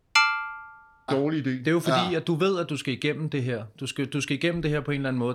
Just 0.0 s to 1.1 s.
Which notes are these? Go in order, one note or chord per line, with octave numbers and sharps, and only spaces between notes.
A5 D6 F6 C7 D7 F#7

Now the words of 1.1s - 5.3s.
En dårlig idé. Det er jo fordi, ja. at du ved, at du skal igennem det her. Du skal, du skal igennem det her på en eller anden måde.